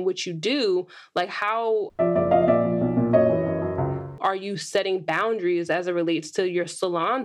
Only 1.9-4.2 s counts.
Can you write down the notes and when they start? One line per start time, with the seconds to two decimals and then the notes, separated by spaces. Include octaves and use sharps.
1.99 F3 D5 E5
2.15 F#1 D5 E5
2.31 F3 D#5 F5
2.42 D#5
2.48 A#2 D5 E5
2.64 F3
2.81 B1
2.97 A#2
3.13 F#2 C#5 D#5
3.29 E3
3.46 F#2
3.62 F#2
3.78 C#2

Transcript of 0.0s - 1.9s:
what you do like how